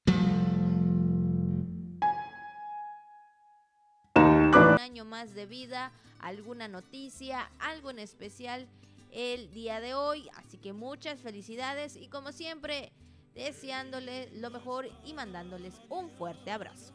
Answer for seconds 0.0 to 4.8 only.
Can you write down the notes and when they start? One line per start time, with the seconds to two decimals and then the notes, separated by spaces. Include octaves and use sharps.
0.07 F1 F3 G3 A3
2.02 G#5
4.16 D#2 D#4 E7
4.53 A1 D4 B4 D6 F#6